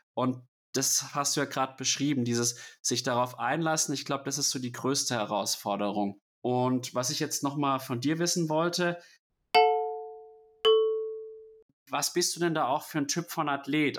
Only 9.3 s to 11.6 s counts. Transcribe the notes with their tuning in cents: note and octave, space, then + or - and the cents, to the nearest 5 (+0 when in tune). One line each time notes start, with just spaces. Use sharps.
A4 +0 F#5 -40 A5 +0
A4 +0 C#6 +0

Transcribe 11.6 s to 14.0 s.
was bist du denn da auch für ein Typ von Athlet?